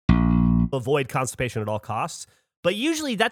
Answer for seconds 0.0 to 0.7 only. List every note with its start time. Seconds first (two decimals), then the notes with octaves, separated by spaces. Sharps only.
0.09 A#1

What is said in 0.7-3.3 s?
avoid constipation at all costs. But usually that